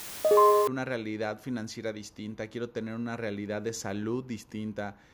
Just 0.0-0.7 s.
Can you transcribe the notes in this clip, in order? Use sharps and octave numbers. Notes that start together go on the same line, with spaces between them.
D#5
G#4
C6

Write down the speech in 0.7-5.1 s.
una realidad financiera distinta, quiero tener una realidad de salud distinta,